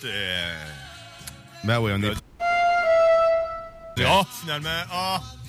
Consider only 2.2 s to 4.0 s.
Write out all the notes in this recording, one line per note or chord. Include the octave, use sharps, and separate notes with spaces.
F5
E5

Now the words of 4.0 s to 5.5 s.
dire, oh, finalement, oh,